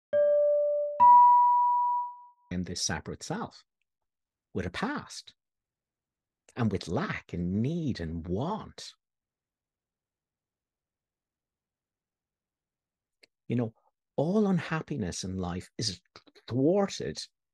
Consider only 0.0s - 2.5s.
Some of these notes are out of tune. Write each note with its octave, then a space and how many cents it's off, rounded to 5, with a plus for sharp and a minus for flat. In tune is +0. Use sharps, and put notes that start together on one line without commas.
D5 +0
B5 -25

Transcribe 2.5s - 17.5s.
am this separate self with a past and with lack and need and want. You know, all unhappiness in life is thwarted